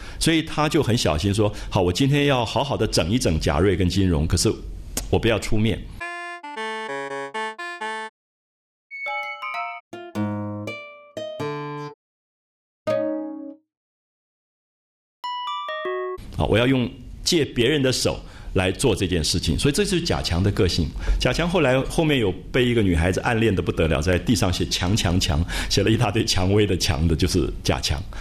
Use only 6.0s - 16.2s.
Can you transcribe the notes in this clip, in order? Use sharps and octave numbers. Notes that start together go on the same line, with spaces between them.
F4
D4
A3
C#3
C#3
A3
F4
A3
C#7
D5 G#5 E6 F#7
C7
C6 D#6 C#7 D7
F5 A#5 E6
F4
G#2
D5
D#5
D3
C#4 D#4
B5
D6
D#5
F#4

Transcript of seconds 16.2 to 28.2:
啊，我要用借别人的手。来做这件事情，所以这就是贾强的个性。贾强后来后面有被一个女孩子暗恋的不得了，在地上写“强强强”，写了一大堆“蔷薇”的“强”的，就是贾强。